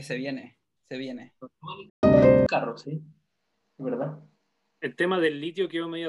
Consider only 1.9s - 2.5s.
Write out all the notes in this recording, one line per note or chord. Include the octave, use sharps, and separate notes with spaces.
D2 C3 G3 D4 D#5
D5
C5